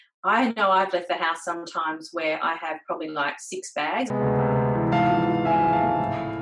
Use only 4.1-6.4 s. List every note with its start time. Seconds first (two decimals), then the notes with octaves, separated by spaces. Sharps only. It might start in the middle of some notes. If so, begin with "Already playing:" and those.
Already playing: C3 G#3 B3
4.21 D2
4.39 C3
4.56 B3
4.75 E3
4.92 G#2 F5 A5
5.10 F3
5.28 F3
5.45 G#1 E5 G#5
5.64 G#2
5.73 F5 A5
5.82 A3
5.99 A2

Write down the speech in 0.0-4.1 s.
I know I've left the house sometimes where I have probably like six bags.